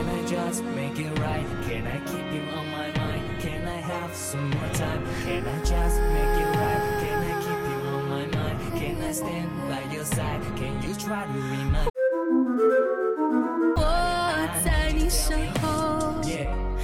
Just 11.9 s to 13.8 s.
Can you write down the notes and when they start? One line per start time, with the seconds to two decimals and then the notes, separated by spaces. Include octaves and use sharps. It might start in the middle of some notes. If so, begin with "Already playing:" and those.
11.96 C5
12.11 E4
12.29 C4
12.45 B3
12.57 A4
12.70 C5
12.83 F#4
12.99 A4
13.16 D#4
13.30 B3
13.41 E4
13.60 A#4